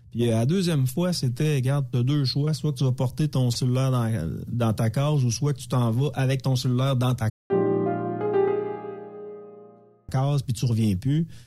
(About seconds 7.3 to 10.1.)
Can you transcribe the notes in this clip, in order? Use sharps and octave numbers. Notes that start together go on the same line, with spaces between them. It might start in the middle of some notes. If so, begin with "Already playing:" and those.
A#2 F3 G#3 D#4 G4
F4
G#4
G4
G#4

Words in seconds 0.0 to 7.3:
Puis la deuxième fois, c'était, regarde, tu as deux choix, soit tu vas porter ton cellulaire dans, dans ta case, ou soit tu t'en vas avec ton cellulaire dans ta